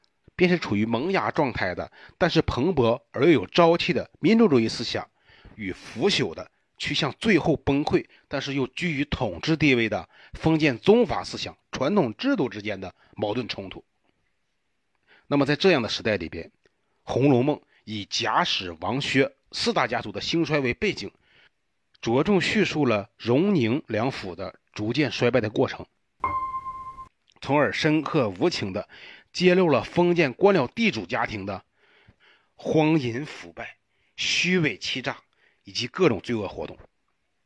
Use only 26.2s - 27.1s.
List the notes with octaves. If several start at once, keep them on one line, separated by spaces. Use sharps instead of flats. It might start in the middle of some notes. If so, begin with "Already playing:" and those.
C6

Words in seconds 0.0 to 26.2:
便是处于萌芽状态的，但是蓬勃而又有朝气的民主主义思想，与腐朽的。趋向最后崩溃，但是又居于统治地位的封建宗法思想、传统制度之间的矛盾冲突。那么，在这样的时代里边，《红楼梦》以贾史王薛四大家族的兴衰为背景，着重叙述了荣宁两府的逐渐衰败的过程，